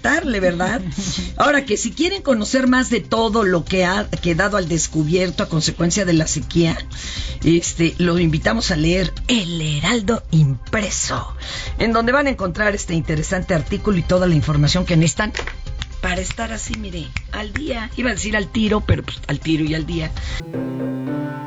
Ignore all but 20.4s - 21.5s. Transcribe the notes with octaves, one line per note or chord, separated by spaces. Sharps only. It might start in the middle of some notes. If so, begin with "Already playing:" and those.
Already playing: E3
C3
C3
D3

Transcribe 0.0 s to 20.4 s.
¿verdad? Ahora que si quieren conocer más de todo lo que ha quedado al descubierto a consecuencia de la sequía, este, lo invitamos a leer El Heraldo Impreso, en donde van a encontrar este interesante artículo y toda la información que necesitan para estar así, mire, al día. Iba a decir al tiro, pero pues al tiro y al día.